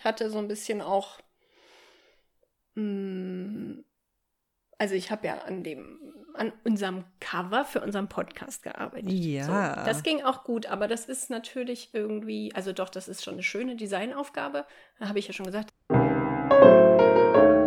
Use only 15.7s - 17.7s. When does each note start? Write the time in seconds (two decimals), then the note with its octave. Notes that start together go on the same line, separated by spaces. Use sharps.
15.90 C#2 C3 D#3
16.51 C#5
16.62 A2 F#3 A3 C5
16.99 A#4
17.16 A#4
17.34 D#2 D#3 A3 C#5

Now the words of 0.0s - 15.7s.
hatte so ein bisschen auch, mh, mm, also ich habe ja an dem an unserem Cover für unseren Podcast gearbeitet. Ja. So, das ging auch gut, aber das ist natürlich irgendwie, also doch, das ist schon eine schöne Designaufgabe. Da habe ich ja schon gesagt,